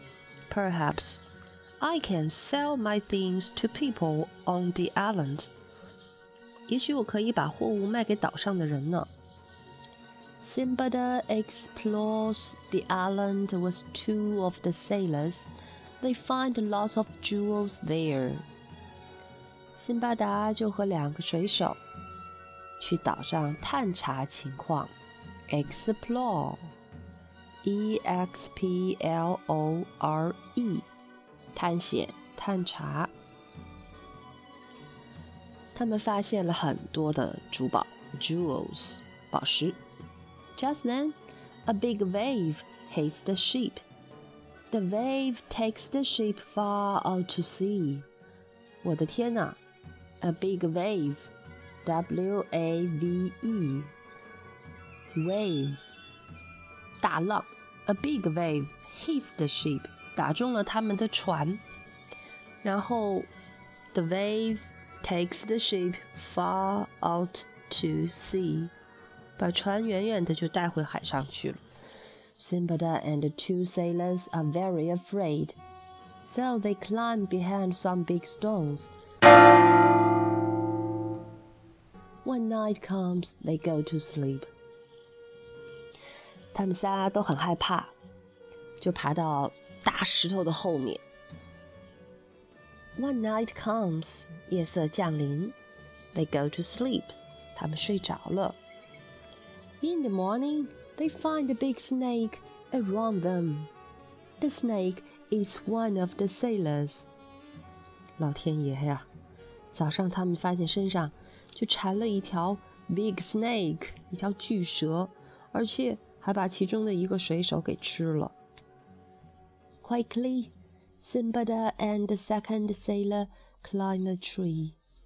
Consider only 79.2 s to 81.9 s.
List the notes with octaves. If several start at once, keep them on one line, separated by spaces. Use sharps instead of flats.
A2 F3 C#4 D4 F5 G#5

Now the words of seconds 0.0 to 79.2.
Perhaps I can sell my things to people on the island. 也许我可以把货物卖给岛上的人呢。Simbada explores the island with two of the sailors. They find lots of jewels there. 辛巴达就和两个水手去岛上探查情况，explore。E X P L O R E，探险、探查。他们发现了很多的珠宝 （jewels） 宝石。Just then, a big wave hits the ship. The wave takes the ship far out to sea. 我的天哪！A big wave, W A V E, wave，大浪。A big wave hits the ship，打中了他们的船，然后 The wave takes the ship far out to sea，把船远远的就带回海上去了。Simbada and the two sailors are very afraid, so they climb behind some big stones.